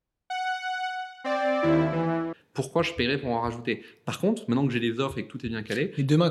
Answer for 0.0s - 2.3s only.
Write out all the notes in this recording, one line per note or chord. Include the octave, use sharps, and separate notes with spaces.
F#5
C4 D5
D#2 E4
E3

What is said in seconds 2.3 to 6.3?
Pourquoi je paierais pour en rajouter? Par contre, maintenant que j'ai les offres et que tout est bien calé, Et demain,